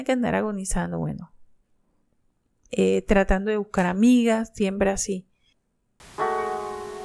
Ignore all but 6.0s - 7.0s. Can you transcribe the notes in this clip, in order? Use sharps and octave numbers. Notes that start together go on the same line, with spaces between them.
G#3 A3 F#4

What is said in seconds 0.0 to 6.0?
que andar agonizando, bueno. eh, tratando de buscar amigas, siempre así,